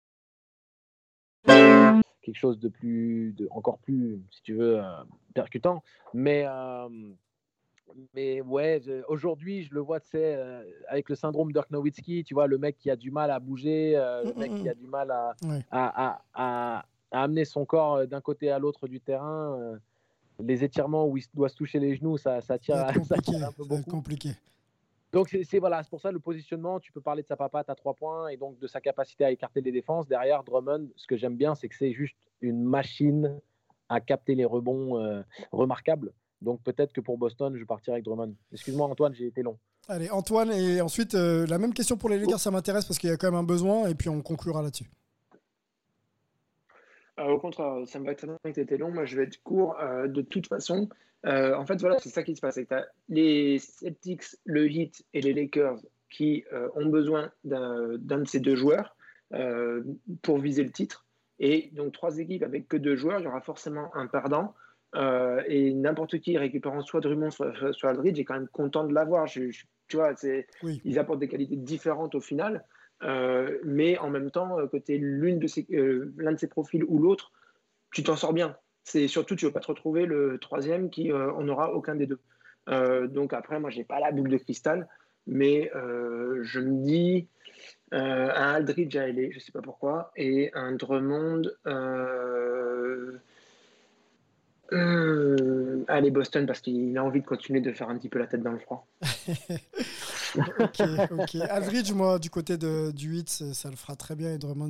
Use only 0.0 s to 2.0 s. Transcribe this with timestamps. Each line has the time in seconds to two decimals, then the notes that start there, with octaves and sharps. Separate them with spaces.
1.48 C3 A3 C#4 C5 E5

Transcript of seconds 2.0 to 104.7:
quelque chose de plus, de, encore plus, si tu veux, euh, percutant. Mais, euh, mais ouais, aujourd'hui, je le vois, tu sais, avec le syndrome Dirk Nowitzki, tu vois, le mec qui a du mal à bouger, le mec qui a du mal à, Ouais. à, à, amener son corps d'un côté à l'autre du terrain. les étirements où il doit se toucher les genoux, ça, ça tire, ça tire un peu beaucoup. compliqué. Donc c'est voilà, pour ça le positionnement. Tu peux parler de sa papate à trois points et donc de sa capacité à écarter les défenses. Derrière Drummond, ce que j'aime bien, c'est que c'est juste une machine à capter les rebonds euh, remarquables. Donc peut-être que pour Boston, je partirai avec Drummond. Excuse-moi Antoine, j'ai été long. Allez, Antoine, et ensuite, euh, la même question pour les Lakers, ça m'intéresse parce qu'il y a quand même un besoin, et puis on conclura là-dessus. Euh, au contraire, ça me va très bien que tu été long. Moi, je vais être court euh, de toute façon. Euh, en fait, voilà, c'est ça qui se passe. que les Celtics, le Heat et les Lakers qui euh, ont besoin d'un de ces deux joueurs pour viser le titre. Et donc, trois équipes avec que deux joueurs, il y aura forcément un perdant. Euh, et n'importe qui récupérant soit Drummond, soit, soit, Aldridge est quand même content de l'avoir. Je- je- Tu vois, Oui. ils apportent des qualités différentes au final. Euh, mais en même temps, euh, côté l'une de ces, euh, l'un de ces profils ou l'autre, tu t'en sors bien. C'est surtout, tu ne veux pas te retrouver le troisième qui euh, aucun des deux. Donc après, moi, j'ai pas la boule de cristal, mais je me dis un Aldridge à LA, je sais pas pourquoi, et un Drummond. Allez Boston parce qu'il a envie de continuer de faire un petit peu la tête dans le froid. ok, moi, du côté de, du 8, ça, ça le fera très bien, et Drummond